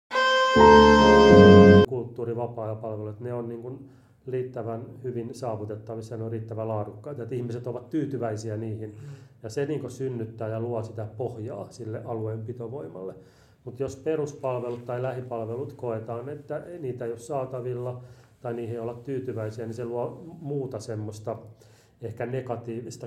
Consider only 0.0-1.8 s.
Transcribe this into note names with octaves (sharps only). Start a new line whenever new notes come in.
C5
D2 A4 A#5
C#3 F3 G#3
G1 F#2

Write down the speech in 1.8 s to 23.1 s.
kulttuuri- vapaa-ajapalvelut, ne on niin kuin riittävän hyvin saavutettavissa ja ne on riittävän laadukkaita, että ihmiset ovat tyytyväisiä niihin. Mm. Ja se niin synnyttää ja luo sitä pohjaa sille alueen pitovoimalle. Mutta jos peruspalvelut tai lähipalvelut koetaan, että niitä ei ole saatavilla tai niihin ei olla tyytyväisiä, niin se luo muuta semmoista ehkä negatiivista